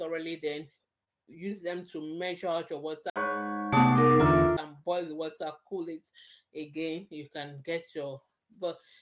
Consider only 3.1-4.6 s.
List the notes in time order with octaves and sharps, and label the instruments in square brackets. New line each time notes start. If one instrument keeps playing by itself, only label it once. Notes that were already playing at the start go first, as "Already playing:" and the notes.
[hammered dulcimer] G#2 B4 C#5
[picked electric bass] C3 B3 [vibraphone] A3 A5 [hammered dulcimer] D4 G#4 C#5
[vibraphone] D#4 A#4 [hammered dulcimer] D6
[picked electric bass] E2 D3 [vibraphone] F4 E5 [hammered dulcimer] A4 A#4